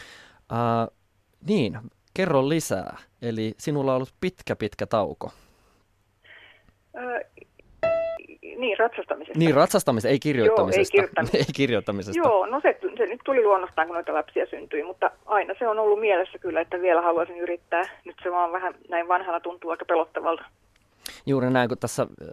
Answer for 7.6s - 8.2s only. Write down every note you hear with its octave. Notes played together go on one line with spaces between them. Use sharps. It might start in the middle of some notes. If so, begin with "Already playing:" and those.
E5